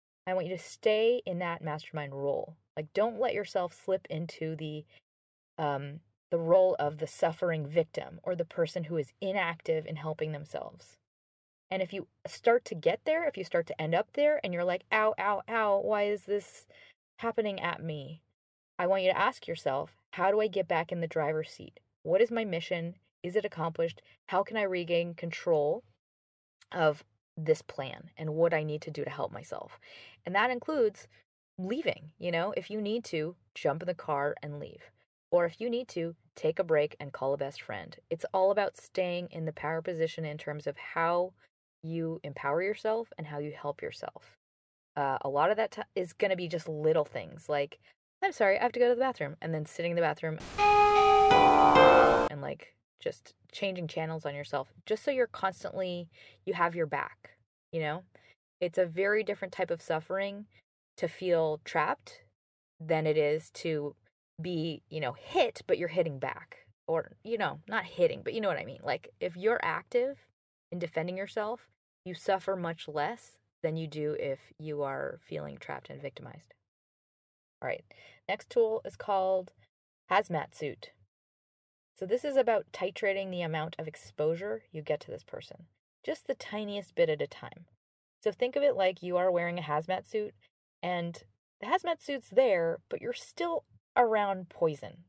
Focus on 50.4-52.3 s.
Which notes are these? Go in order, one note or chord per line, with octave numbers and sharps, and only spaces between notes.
G#4 G#5
G5
D2 B4
A#2 C5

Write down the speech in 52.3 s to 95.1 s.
and like just changing channels on yourself, just so you're constantly, you have your back, you know? It's a very different type of suffering to feel trapped than it is to be, you know, hit, but you're hitting back. Or, you know, not hitting, but you know what I mean. Like, if you're active in defending yourself, you suffer much less than you do if you are feeling trapped and victimized. All right, next tool is called Hazmat Suit. So, this is about titrating the amount of exposure you get to this person. just the tiniest bit at a time. So think of it like you are wearing a hazmat suit and the hazmat suit's there, but you're still around poison.